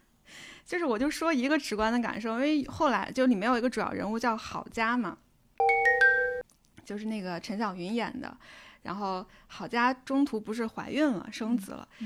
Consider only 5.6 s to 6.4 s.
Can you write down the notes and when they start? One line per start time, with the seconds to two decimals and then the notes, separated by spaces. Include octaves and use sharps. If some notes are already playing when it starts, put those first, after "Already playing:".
Already playing: A#4 G5
5.69 C#7
5.85 B4 A#6
6.01 G6
6.18 B4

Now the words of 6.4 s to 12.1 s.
就是那个陈小云演的。然后郝佳中途不是怀孕了，生子了，